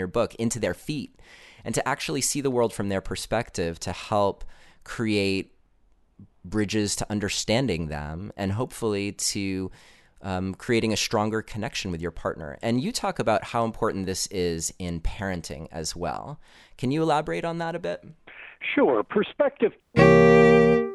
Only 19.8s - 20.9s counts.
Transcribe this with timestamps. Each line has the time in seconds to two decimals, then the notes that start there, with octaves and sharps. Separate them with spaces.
19.97 C2 E3 A#3 G4 C#5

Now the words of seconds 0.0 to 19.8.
your book, into their feet, and to actually see the world from their perspective to help create bridges to understanding them and hopefully to um, creating a stronger connection with your partner. And you talk about how important this is in parenting as well. Can you elaborate on that a bit? Sure. Perspective